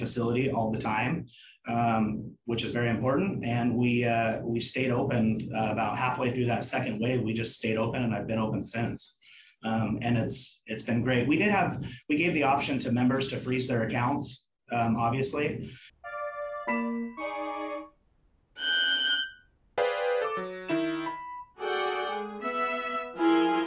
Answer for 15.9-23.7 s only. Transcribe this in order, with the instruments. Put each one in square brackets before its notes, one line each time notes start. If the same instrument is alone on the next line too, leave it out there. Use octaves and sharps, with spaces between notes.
[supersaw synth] D5 [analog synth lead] F5
[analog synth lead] A#3 [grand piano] B5 B6 E7
[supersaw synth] D#4 G#4 D5 [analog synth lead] C#6
[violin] F#6 G6
[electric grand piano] G#4 B4 C5 D5 F5 G5
A4 D6
F#3
D#3 E4 E7
B5
[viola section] F#4 G#4 A4 D5 F#5 G5
G#3 G#4
B3 E5
F3 E4 G#4 A#4 G#5 C6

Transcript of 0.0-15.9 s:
facility all the time um, which is very important. And we uh, we stayed open uh, about halfway through that second wave. We just stayed open, and I've been open since. Um, and it's it's been great. We did have we gave the option to members to freeze their accounts, um, obviously.